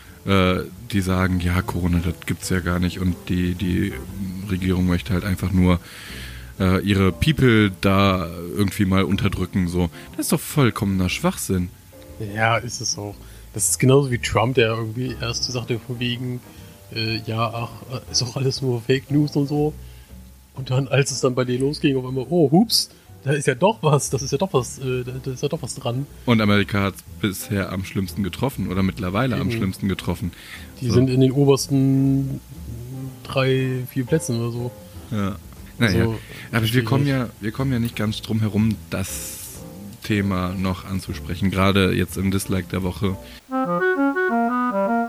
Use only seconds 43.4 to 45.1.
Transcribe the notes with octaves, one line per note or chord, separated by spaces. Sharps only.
C4
F3
F#4
C#4
F#4
A#3
B3
G3
A#3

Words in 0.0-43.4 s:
äh, die sagen, ja, Corona, das gibt's ja gar nicht und die, die Regierung möchte halt einfach nur äh, ihre People da irgendwie mal unterdrücken. So, das ist doch vollkommener Schwachsinn. Ja, ist es auch. Das ist genauso wie Trump, der irgendwie erst sagte von wegen, äh, ja, ach, äh, ist doch alles nur Fake News und so. Und dann, als es dann bei dir losging, auf einmal, oh, hups, da ist ja doch was, das ist ja doch was, äh, da, ist ja doch was dran. Und Amerika hat bisher am schlimmsten getroffen oder mittlerweile am Mhm. schlimmsten getroffen. Die So. sind in den obersten drei, vier Plätzen oder so. Ja. Naja, Also, aber wir kommen ja, wir kommen ja nicht ganz drum herum, das Thema noch anzusprechen. Gerade jetzt im Dislike der Woche